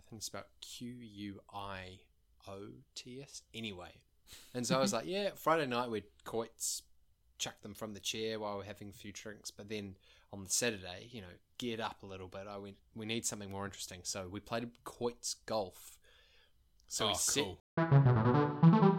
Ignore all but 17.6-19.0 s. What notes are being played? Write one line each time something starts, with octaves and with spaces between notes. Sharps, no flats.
E3
C#3
B2
A2
B2
D3
E3
A3
G3